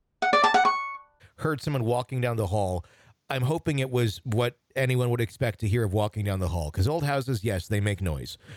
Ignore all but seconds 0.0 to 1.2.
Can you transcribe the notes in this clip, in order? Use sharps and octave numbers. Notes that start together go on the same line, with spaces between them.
F#5
D5
A5
F#5
C#6